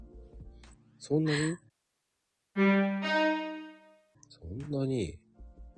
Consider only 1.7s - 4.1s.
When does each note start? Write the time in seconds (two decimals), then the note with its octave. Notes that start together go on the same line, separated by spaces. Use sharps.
2.56 G3
3.03 D#4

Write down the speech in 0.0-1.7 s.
そんなに？